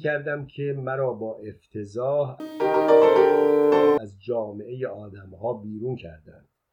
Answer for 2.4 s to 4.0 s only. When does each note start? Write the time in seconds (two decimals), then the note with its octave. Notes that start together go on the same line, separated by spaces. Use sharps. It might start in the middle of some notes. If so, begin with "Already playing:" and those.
Already playing: D#4
2.60 D#3 G4 A#4
2.74 G4 A#4
2.88 A#4 D5
3.02 A4 C5
3.16 D3 G4 A#4
3.72 A4 C5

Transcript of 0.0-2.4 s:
کردم که مرا با افتضاح